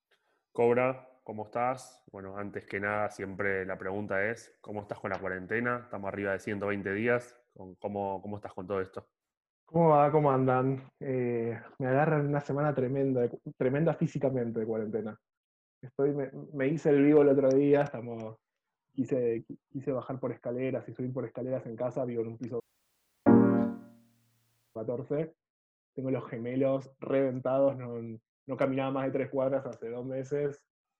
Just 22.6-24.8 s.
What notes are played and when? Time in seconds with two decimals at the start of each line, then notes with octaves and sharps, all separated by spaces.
23.26 A#2 G3 A#3 C#4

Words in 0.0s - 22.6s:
Cobra, ¿cómo estás? Bueno, antes que nada, siempre la pregunta es, ¿cómo estás con la cuarentena? Estamos arriba de 120 días. ¿Cómo, cómo estás con todo esto? ¿Cómo va? ¿Cómo andan? Eh, me agarran una semana tremenda, tremenda físicamente de cuarentena. Estoy, me, hice el vivo el otro día, estamos, quise, quise bajar por escaleras y subir por escaleras en casa, vivo en un piso